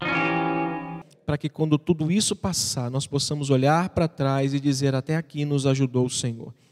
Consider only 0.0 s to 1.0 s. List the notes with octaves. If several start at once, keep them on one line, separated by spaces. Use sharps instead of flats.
E3 F3 C#4 D#4 G4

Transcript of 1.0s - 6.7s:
para que quando tudo isso passar, nós possamos olhar para trás e dizer: até aqui nos ajudou o Senhor.